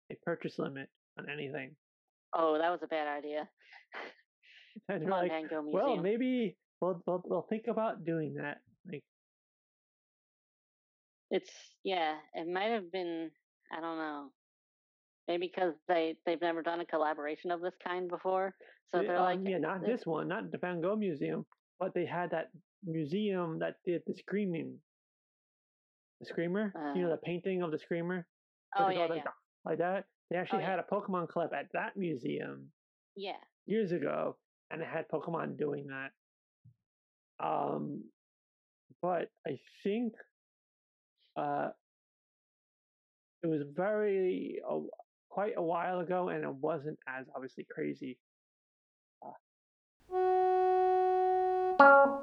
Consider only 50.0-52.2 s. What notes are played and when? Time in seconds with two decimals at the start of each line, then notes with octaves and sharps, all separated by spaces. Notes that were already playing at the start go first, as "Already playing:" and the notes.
50.12 F#4
51.79 C#4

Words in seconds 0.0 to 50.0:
a purchase limit on anything. Oh, that was a bad idea. and Come on, like, well, maybe we'll, we'll we'll think about doing that. Like, it's yeah, it might have been. I don't know. Maybe because they they've never done a collaboration of this kind before, so they're um, like, yeah, not this one, not the Van Gogh Museum, but they had that museum that did the screaming, the screamer. Uh, you know, the uh. painting of the screamer. Oh yeah, like, yeah. like that. They actually oh, had yeah. a Pokemon clip at that museum. Yeah. Years ago, and it had Pokemon doing that. Um, but I think uh, it was very uh, quite a while ago, and it wasn't as obviously crazy. Uh,